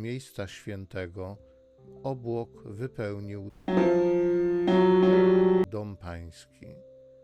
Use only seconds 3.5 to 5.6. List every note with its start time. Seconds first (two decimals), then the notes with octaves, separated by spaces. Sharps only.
3.68 F#3
3.77 F3
4.67 F#3
5.02 F#3
5.13 G3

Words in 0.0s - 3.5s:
miejsca świętego, obłok wypełnił